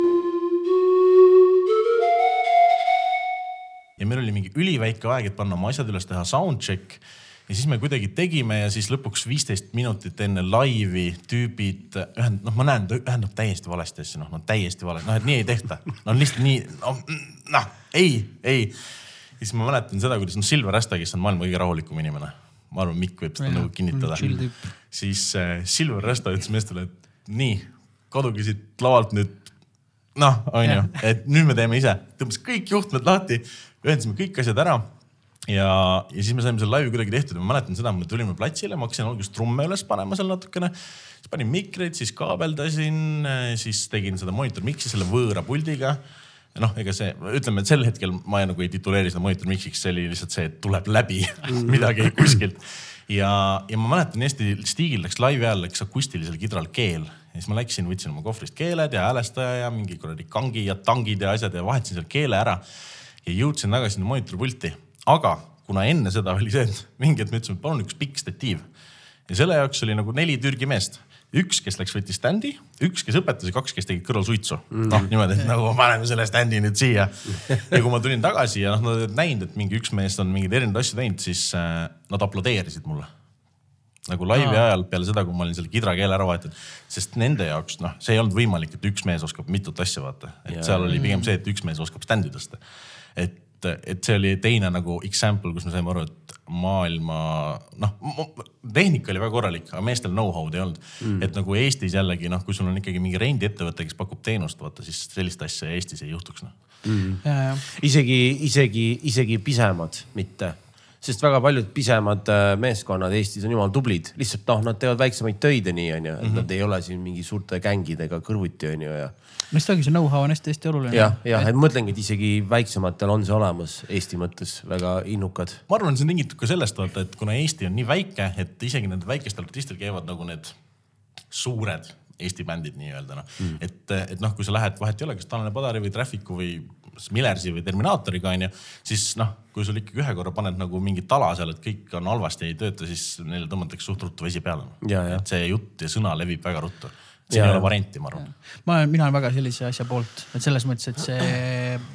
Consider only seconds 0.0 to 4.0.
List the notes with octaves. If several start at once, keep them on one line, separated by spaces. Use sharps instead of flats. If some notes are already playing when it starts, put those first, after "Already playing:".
Already playing: F4
F#4
A4
A#4
F5
F#5
F5
F#5
F5
F#5